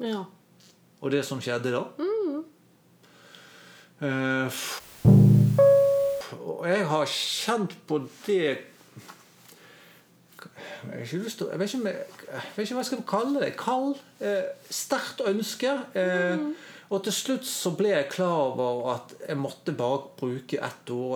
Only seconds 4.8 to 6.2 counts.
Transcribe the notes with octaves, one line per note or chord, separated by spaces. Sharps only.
A#2 D3 G3
C#5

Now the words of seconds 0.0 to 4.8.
ja. og det som skjedde da. Mm. Uh,